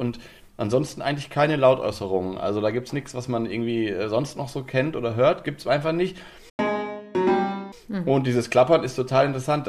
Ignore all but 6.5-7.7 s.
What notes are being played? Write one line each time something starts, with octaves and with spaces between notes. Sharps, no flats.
G#3
F#3
G3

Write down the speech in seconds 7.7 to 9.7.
Und dieses Klappern ist total interessant.